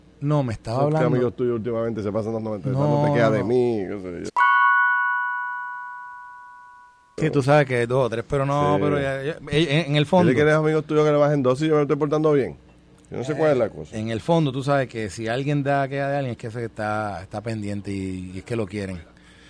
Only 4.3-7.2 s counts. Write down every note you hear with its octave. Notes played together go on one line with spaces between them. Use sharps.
B5 C#6 F#6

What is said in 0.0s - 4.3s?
No, me estaba hablando. ¿Qué amigos tuyos últimamente se pasan dando, no, te queda de mí? Sé yo.